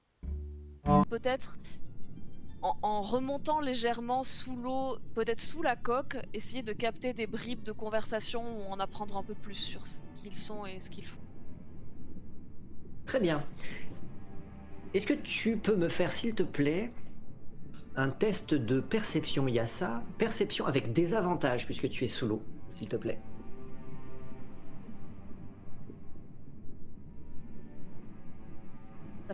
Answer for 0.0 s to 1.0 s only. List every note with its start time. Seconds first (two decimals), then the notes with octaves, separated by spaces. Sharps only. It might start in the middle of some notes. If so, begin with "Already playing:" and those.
0.23 D2
0.86 D3 G3 A#3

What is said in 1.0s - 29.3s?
peut-être en, en remontant légèrement sous l'eau, peut-être sous la coque, essayer de capter des bribes de conversation ou en apprendre un peu plus sur ce qu'ils sont et ce qu'ils font. Très bien. Est-ce que tu peux me faire, s'il te plaît, un test de perception Yassa? Perception avec des avantages, puisque tu es sous l'eau, s'il te plaît. Ça